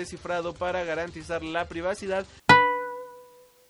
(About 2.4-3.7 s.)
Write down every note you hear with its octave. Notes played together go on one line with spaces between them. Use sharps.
B4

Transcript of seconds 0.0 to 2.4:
cifrado para garantizar la privacidad,